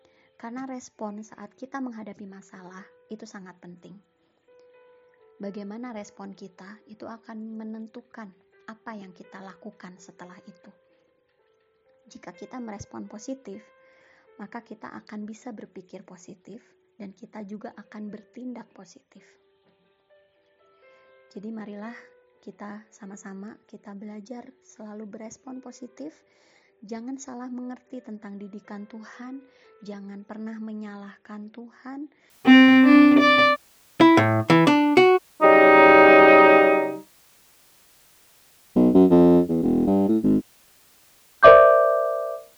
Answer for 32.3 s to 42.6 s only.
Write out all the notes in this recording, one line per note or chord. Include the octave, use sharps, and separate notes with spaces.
C4
D4
D5
E4
A2
E3
D4
F#4
C#3 F#3 G3 D#4
B1
F#2
F2
E2
E1
G2
A2
G#1
A#4 C5 D5 E5 D6 G6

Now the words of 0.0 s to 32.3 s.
Karena respon saat kita menghadapi masalah itu sangat penting. Bagaimana respon kita itu akan menentukan apa yang kita lakukan setelah itu. Jika kita merespon positif, maka kita akan bisa berpikir positif dan kita juga akan bertindak positif. Jadi marilah kita sama-sama kita belajar selalu berespon positif. Jangan salah mengerti tentang didikan Tuhan, jangan pernah menyalahkan Tuhan,